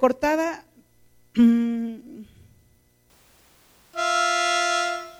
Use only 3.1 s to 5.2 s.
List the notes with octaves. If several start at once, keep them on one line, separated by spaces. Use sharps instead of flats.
F4 E5